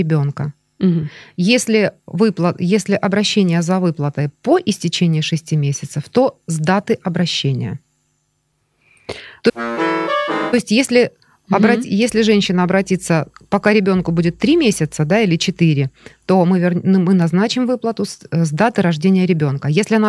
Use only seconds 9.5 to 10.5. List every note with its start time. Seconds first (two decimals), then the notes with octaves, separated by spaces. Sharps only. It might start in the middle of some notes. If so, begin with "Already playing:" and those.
9.56 A#2
9.77 E3 F#3 A4
10.08 C#5 D5
10.28 D#3 E3 G#3 A3 C4 D4